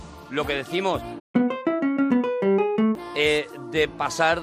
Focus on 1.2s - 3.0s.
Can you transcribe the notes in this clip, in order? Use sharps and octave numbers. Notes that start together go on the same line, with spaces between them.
B3
C5
E4
C#4
C#4
B3
B4
G3
G#4
A3